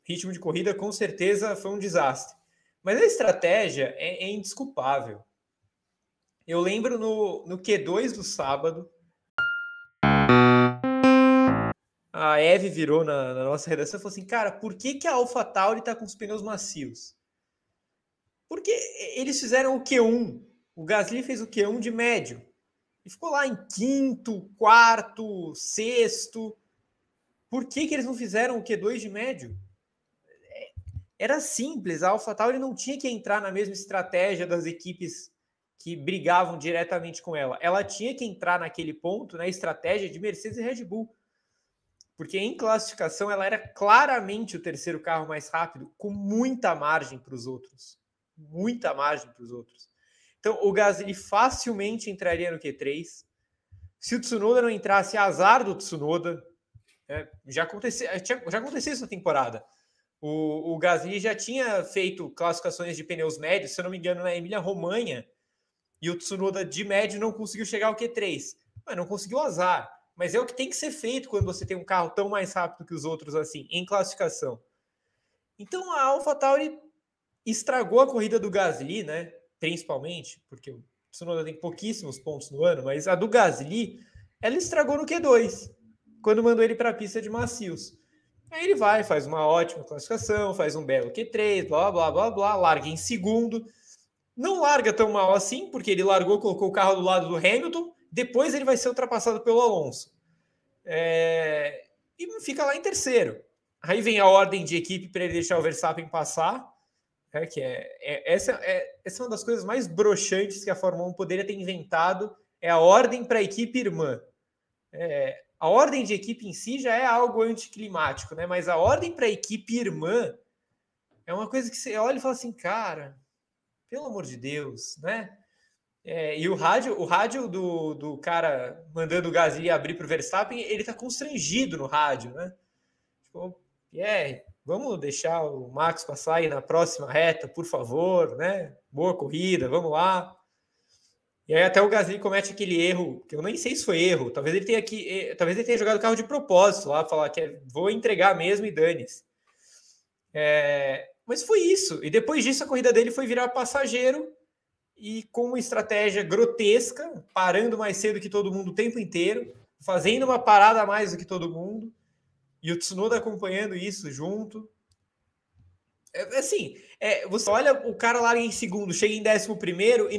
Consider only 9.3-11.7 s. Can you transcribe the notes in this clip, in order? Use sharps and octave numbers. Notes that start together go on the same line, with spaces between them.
F6
C#2
B2
C4
C4
A1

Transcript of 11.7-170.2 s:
a Eve virou na, na, nossa redação e falou assim: cara, por que, que a AlphaTauri está com os pneus macios? Porque eles fizeram o Q1. O Gasly fez o Q1 de médio. Ficou lá em quinto, quarto, sexto. Por que, que eles não fizeram o Q2 de médio? É, era simples, a AlphaTauri não tinha que entrar na mesma estratégia das equipes que brigavam diretamente com ela. Ela tinha que entrar naquele ponto na estratégia de Mercedes e Red Bull porque em classificação ela era claramente o terceiro carro mais rápido, com muita margem para os outros. Muita margem para os outros. Então o Gasly facilmente entraria no Q3. Se o Tsunoda não entrasse, azar do Tsunoda. É, já, aconteceu, já aconteceu isso na temporada. O, o Gasly já tinha feito classificações de pneus médios, se eu não me engano, na Emília Romanha, e o Tsunoda de médio não conseguiu chegar ao Q3. Mas não conseguiu azar mas é o que tem que ser feito quando você tem um carro tão mais rápido que os outros assim, em classificação. Então a AlphaTauri estragou a corrida do Gasly, né? Principalmente, porque o Tsunoda tem pouquíssimos pontos no ano, mas a do Gasly, ela estragou no Q2, quando mandou ele para a pista de macios. Aí ele vai, faz uma ótima classificação, faz um belo Q3, blá, blá, blá, blá, larga em segundo. Não larga tão mal assim, porque ele largou, colocou o carro do lado do Hamilton, depois ele vai ser ultrapassado pelo Alonso. É... E fica lá em terceiro. Aí vem a ordem de equipe para ele deixar o Verstappen passar. É, que é, é, essa, é, essa é uma das coisas mais broxantes que a Fórmula 1 poderia ter inventado, é a ordem para a equipe irmã. É, a ordem de equipe em si já é algo anticlimático, né? Mas a ordem para a equipe irmã é uma coisa que você olha e fala assim, cara, pelo amor de Deus, né? É, e o rádio, o rádio do, do cara mandando o Gasly abrir para o Verstappen, ele tá constrangido no rádio, né? Tipo, Pierre, vamos deixar o Max passar aí na próxima reta, por favor, né? Boa corrida, vamos lá. E aí até o Gasly comete aquele erro, que eu nem sei se foi erro, talvez ele tenha que, eh, talvez ele tenha jogado o carro de propósito lá, falar que é, vou entregar mesmo e dane-se. É, mas foi isso. E depois disso a corrida dele foi virar passageiro e com uma estratégia grotesca, parando mais cedo que todo mundo o tempo inteiro, fazendo uma parada a mais do que todo mundo, e o Tsunoda acompanhando isso junto. É, assim, é, você olha o cara lá em segundo, chega em décimo primeiro e